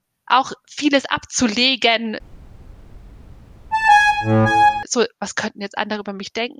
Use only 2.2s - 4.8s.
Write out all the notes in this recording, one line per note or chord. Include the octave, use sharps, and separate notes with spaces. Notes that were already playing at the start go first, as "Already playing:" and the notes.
A5
G#5
A2
G#5